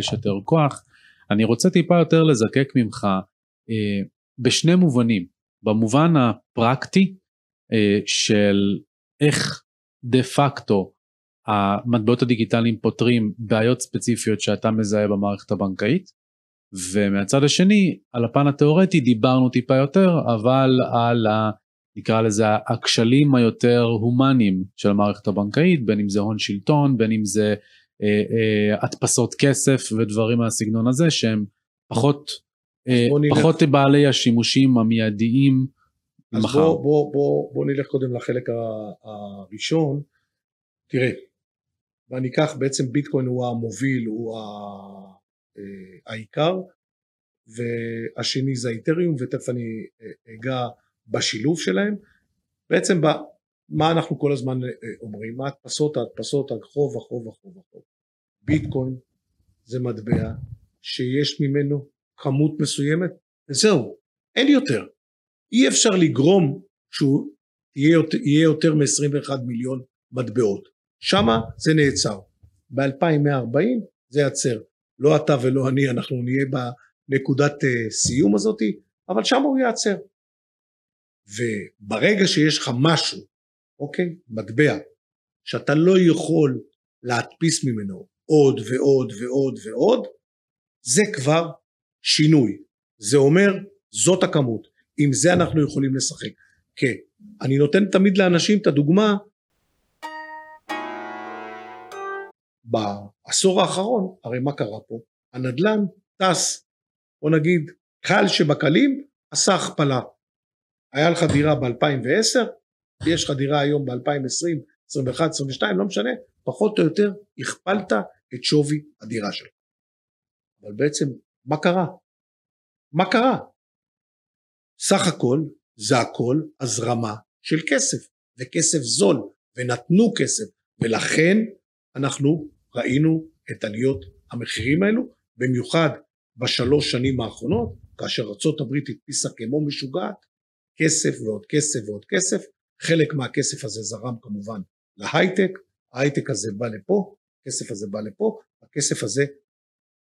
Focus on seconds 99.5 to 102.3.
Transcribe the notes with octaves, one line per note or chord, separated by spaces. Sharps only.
D#4 A#5
A2 B3 D#4 F4 F#4 G#5 C#6
A#4 C6 D#6
G3 G4 A4 D#6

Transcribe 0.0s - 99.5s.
יש יותר כוח. אני רוצה טיפה יותר לזקק ממך אה, בשני מובנים במובן הפרקטי אה, של איך דה פקטו המטבעות הדיגיטליים פותרים בעיות ספציפיות שאתה מזהה במערכת הבנקאית ומהצד השני על הפן התיאורטי דיברנו טיפה יותר אבל על ה... נקרא לזה הכשלים היותר הומניים של המערכת הבנקאית בין אם זה הון שלטון בין אם זה אה, אה, הדפסות כסף ודברים מהסגנון הזה שהם פחות אה, פחות בעלי השימושים המיידיים. אז מחר. בוא, בוא, בוא, בוא נלך קודם לחלק הראשון. תראה, ואני אקח בעצם ביטקוין הוא המוביל, הוא אה, העיקר, והשני זה האיתריום, ותכף אני אה, אגע בשילוב שלהם. בעצם מה אנחנו כל הזמן אומרים? מה הדפסות, ההדפסות, החוב, החוב, החוב, החוב. ביטקוין זה מטבע שיש ממנו כמות מסוימת, וזהו, אין יותר. אי אפשר לגרום שהוא יהיה יותר, יהיה יותר מ-21 מיליון מטבעות. שמה זה נעצר. ב-2140 זה יעצר. לא אתה ולא אני, אנחנו נהיה בנקודת uh, סיום הזאתי, אבל שם הוא יעצר. וברגע שיש לך משהו, אוקיי, מטבע, שאתה לא יכול להדפיס ממנו עוד ועוד ועוד ועוד, זה כבר שינוי. זה אומר, זאת הכמות. עם זה אנחנו יכולים לשחק. כן, אני נותן תמיד לאנשים את הדוגמה,